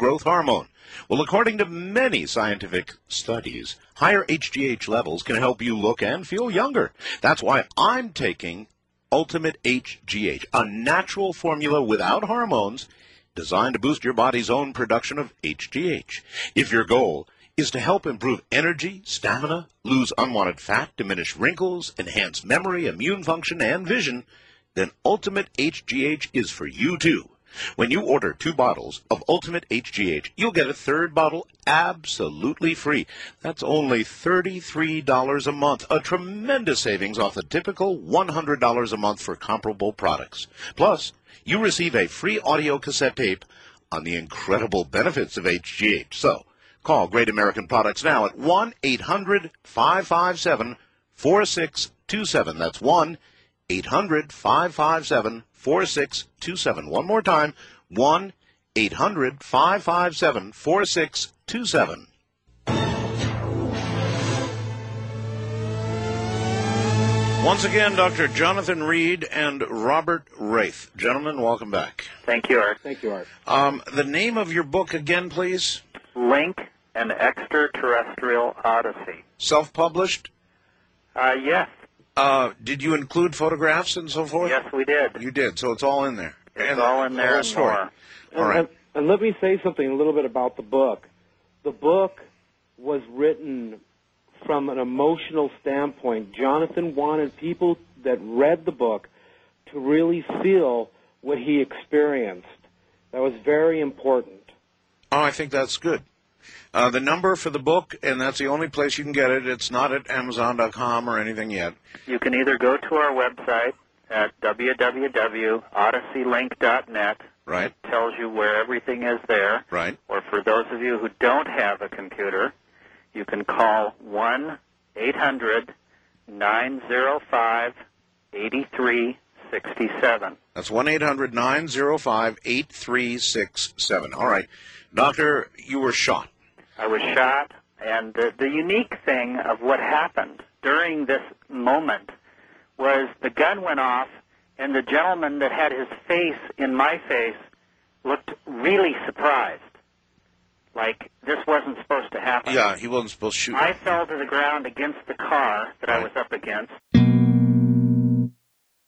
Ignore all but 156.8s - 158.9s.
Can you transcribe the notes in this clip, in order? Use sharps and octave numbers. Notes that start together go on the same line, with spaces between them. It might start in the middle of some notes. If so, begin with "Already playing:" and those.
B2 F#3 A#3